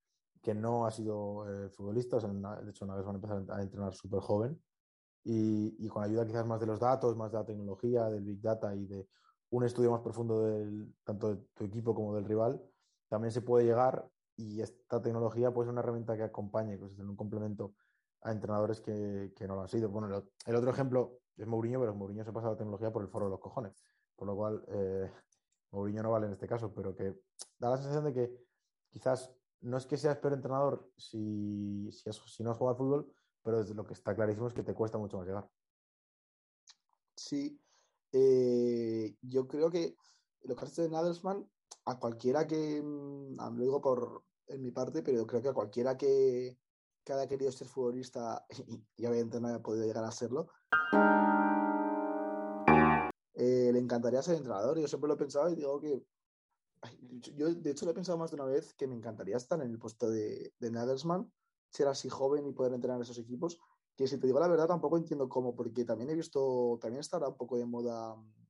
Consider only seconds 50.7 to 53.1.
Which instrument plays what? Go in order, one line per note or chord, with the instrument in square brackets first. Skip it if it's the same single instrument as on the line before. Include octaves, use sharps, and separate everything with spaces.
[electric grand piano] D#6 F6 G6
[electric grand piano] G#3 [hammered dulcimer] D4 D#4 G4
[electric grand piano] D#2 G#5 D7 [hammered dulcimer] F#4 D6